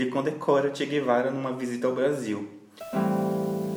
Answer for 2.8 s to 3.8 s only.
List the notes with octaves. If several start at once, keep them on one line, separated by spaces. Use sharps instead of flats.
E5
A2 E3 G3 C4 F5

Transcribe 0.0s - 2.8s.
condecora Che Guevara numa visita ao Brasil.